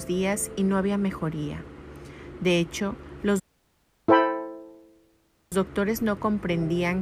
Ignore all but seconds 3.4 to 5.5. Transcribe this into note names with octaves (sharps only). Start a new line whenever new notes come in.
E4 A4 C5 G5 B5